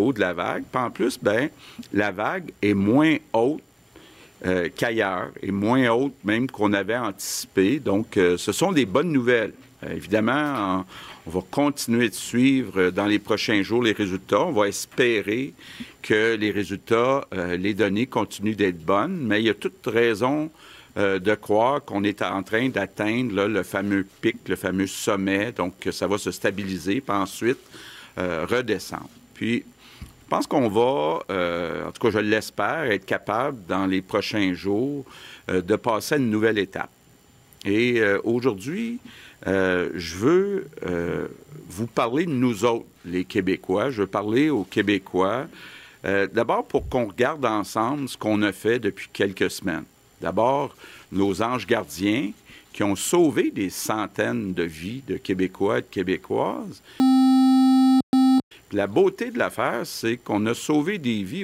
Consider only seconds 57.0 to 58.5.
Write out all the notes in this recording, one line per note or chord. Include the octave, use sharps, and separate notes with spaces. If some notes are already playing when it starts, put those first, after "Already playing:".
Already playing: C4
C4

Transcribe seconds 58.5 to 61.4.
la beauté de l'affaire, c'est qu'on a sauvé des vies